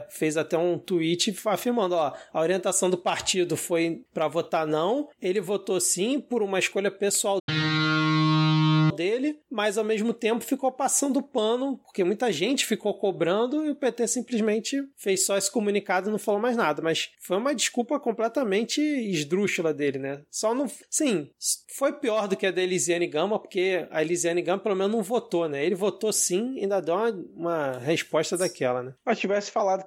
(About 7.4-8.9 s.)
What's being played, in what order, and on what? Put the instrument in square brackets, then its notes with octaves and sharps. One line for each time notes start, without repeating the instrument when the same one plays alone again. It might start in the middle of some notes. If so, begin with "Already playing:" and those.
[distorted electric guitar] D#3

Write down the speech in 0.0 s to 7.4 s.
fez até um tweet afirmando, ó, a orientação do partido foi para votar não, ele votou sim por uma escolha pessoal